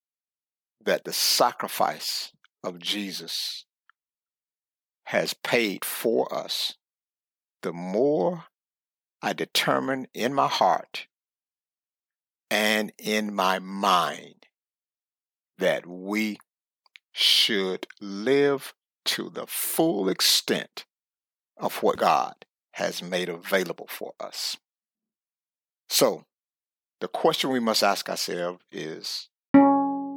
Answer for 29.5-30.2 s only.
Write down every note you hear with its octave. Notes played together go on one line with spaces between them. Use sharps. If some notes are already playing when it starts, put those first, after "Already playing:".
C#4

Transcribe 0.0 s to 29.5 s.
that the sacrifice of Jesus has paid for us, the more I determine in my heart and in my mind that we should live to the full extent of what God has made available for us. So, the question we must ask ourselves is